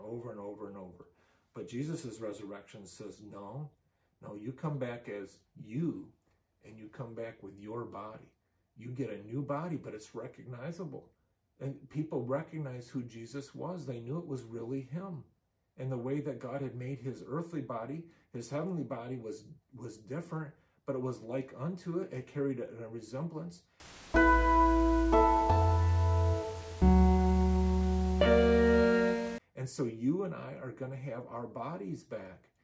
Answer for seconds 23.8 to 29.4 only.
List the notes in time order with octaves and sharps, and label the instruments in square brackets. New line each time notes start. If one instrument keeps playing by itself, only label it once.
[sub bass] A1 [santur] E4 B4
[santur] A4 E5
[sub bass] F2 [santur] A5
[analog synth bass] D2 [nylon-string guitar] F#3
[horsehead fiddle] A#3 [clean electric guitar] D5